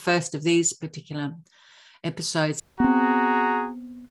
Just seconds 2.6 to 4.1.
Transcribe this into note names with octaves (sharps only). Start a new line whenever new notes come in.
B3 C4 F#4 G#4 A#5